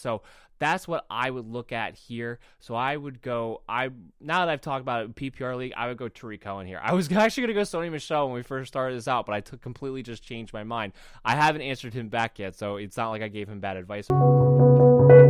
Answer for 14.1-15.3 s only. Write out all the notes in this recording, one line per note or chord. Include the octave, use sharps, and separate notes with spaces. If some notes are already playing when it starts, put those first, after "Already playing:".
Already playing: C#3 F#4
B3
C#3
B3
B3
C#3
B4